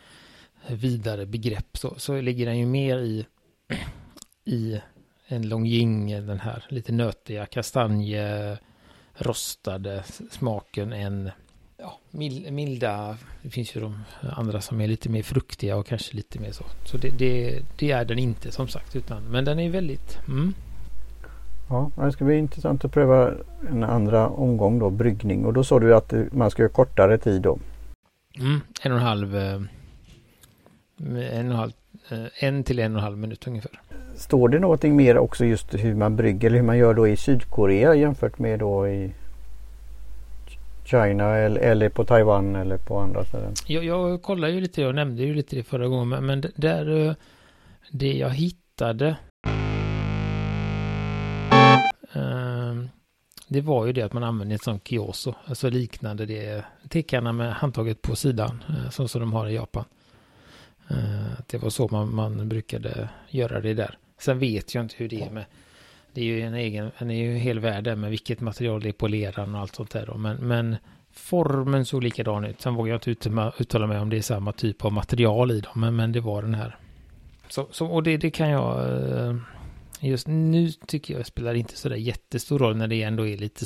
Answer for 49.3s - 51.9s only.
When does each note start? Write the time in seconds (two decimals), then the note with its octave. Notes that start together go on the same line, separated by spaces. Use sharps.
49.45 G#1
51.52 C3 A3 A#3 A4 C#5 G5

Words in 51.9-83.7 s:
eh, det var ju det att man använde ett sånt kioso, alltså liknande det tickarna med handtaget på sidan, eh, som, som de har i Japan. Eh, det var så man, man brukade göra det där. Sen vet jag inte hur det är med det är ju en egen, det är ju hel värld med vilket material det är på leran och allt sånt där då. Men, men formen såg likadan ut. Sen vågar jag inte uttala mig om det är samma typ av material i dem. Men, men det var den här. Så, så, och det, det kan jag... Eh, Alltså, just nu tycker jag spelar inte sådär jättestor roll när det ändå är lite